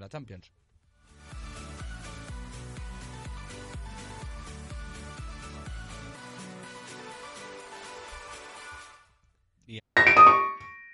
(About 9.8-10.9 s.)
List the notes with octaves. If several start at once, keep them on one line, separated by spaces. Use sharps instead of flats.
A#6
D7
D#6
C#6